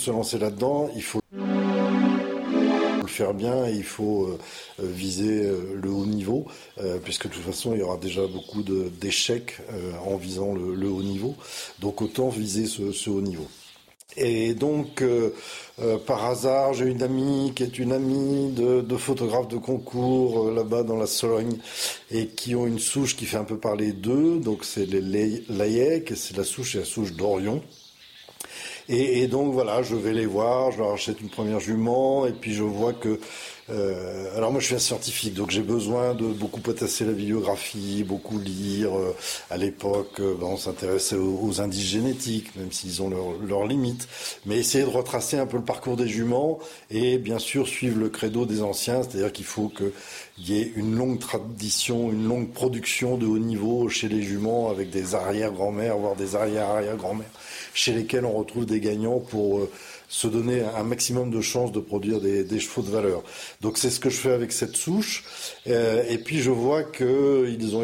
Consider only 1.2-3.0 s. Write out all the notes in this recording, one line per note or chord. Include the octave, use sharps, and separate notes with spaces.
G3 B3 C#4
A3 C4 E4 G#4 D5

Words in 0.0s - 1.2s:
se lancer là-dedans, il faut